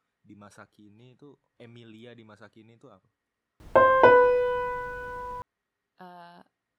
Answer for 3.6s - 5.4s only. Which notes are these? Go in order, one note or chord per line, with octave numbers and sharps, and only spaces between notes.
C5
B4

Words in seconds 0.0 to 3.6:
di masa kini itu Emilia di masa kini itu apa?